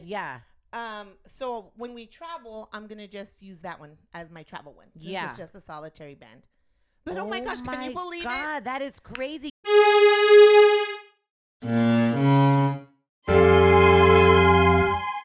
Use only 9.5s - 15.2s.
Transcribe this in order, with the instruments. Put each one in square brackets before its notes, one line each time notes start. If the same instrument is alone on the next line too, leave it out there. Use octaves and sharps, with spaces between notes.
[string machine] G#4
[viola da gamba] A#2
C#3
[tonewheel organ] F2 F5 [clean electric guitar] G3 [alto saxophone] A4 [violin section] G#5 C6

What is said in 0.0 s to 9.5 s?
Yeah. Um. So when we travel, I'm gonna just use that one as my travel one. since Yeah. It's just a solitary band. But oh, my oh gosh, can you believe it? God, that is crazy.